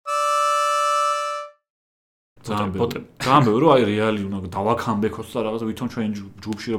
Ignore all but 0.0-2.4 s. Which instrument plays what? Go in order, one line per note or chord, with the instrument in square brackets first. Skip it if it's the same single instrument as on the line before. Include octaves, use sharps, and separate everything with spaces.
[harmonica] D5 E6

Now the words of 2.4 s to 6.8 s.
ძალიან ბევრი ძალიან ბევრი რომ აი რეალი უნდა დავაქამბექოთ და რაღაცა ვითომ ჩვენ ჯგუფში რა